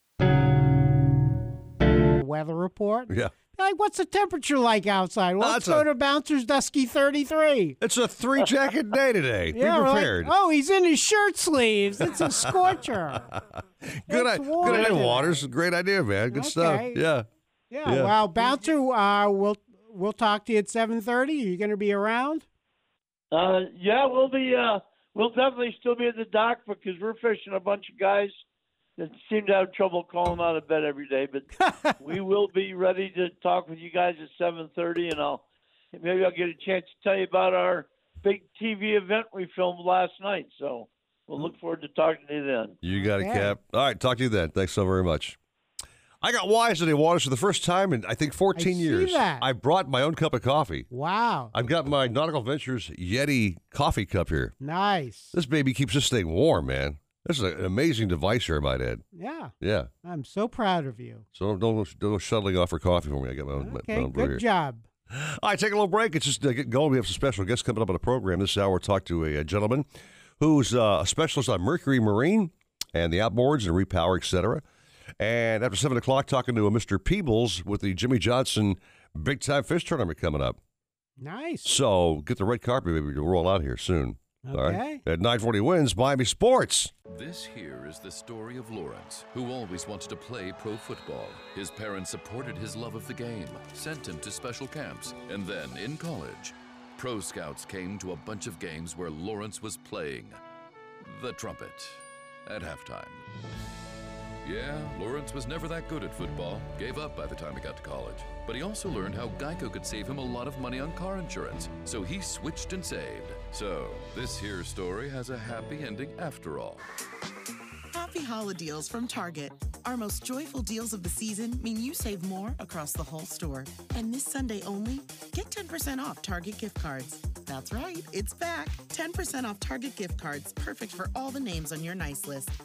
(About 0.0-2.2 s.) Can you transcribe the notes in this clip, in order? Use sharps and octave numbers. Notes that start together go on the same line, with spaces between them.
D#1 C#3 F#3
C2 D3 F3 A3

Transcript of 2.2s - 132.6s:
weather report. Yeah. Like, what's the temperature like outside? Well, let's go to Bouncer's Dusky 33. It's a three jacket day today. Be Yeah, we're like, prepared. oh, he's in his shirt sleeves. It's a scorcher. good, it's i- good idea. Waters. Great idea, man. Good stuff. Yeah. Yeah, Yeah. well, Bouncer, uh, we'll we'll talk to you at seven thirty. Are you going to be around? Uh, yeah, we'll be. Uh, we'll definitely still be at the dock because we're fishing a bunch of guys that seem to have trouble calling out of bed every day. But we will be ready to talk with you guys at seven thirty, and I'll maybe I'll get a chance to tell you about our big TV event we filmed last night. So we'll look forward to talking to you then. You got it, Okay. Cap. All right. Talk to you then. Thanks so very much. I got wise today, Waters, for the first time in, I think, 14 I years. that. I brought my own cup of coffee. Wow, I've got my Nautical Ventures Yeti coffee cup here. nice. This baby keeps this thing warm, man. This is an amazing device here, I might add. Yeah, Yeah. I'm so proud of you. So don't, don't go shuttling off for coffee for me. I got my own, my Okay, own brew good here. job. All right, take a little break. It's just uh, going. We have some special guests coming up on the program this hour. We'll talk to a, a gentleman who's uh, a specialist on Mercury Marine and the outboards and repower, et cetera. And after 7 o'clock, talking to a Mr. Peebles with the Jimmy Johnson Big Time Fish Tournament coming up. Nice. So get the red carpet maybe to roll out here soon. All right. Okay. At 940 wins, Miami Sports. This here is the story of Lawrence, who always wanted to play pro football. His parents supported his love of the game, sent him to special camps, and then in college, pro scouts came to a bunch of games where Lawrence was playing the trumpet at halftime. Yeah, Lawrence was never that good at football, gave up by the time he got to college. But he also learned how Geico could save him a lot of money on car insurance, so he switched and saved. So, this here story has a happy ending after all. Happy holiday deals from Target. Our most joyful deals of the season mean you save more across the whole store. And this Sunday only, get 10% off Target gift cards. That's right, it's back. 10% off Target gift cards, perfect for all the names on your nice list,